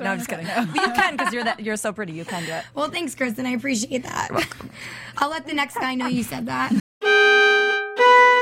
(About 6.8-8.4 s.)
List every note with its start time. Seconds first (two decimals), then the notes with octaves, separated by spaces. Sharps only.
7.03 G#4 G5
7.98 B4 B5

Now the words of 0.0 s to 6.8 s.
No, I'm just kidding. But you can because you're that. You're so pretty. You can do it. well, thanks, Kristen. I appreciate that. I'll let the next guy know you said that.